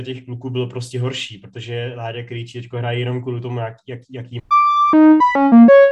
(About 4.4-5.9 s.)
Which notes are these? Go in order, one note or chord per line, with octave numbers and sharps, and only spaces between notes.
D6
D#4
B5
C#4
A#3
C#5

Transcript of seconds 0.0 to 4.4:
těch kluků byl prostě horší, protože Láďa Krýčí teď hraje jenom kvůli tomu, jak, jak, jaký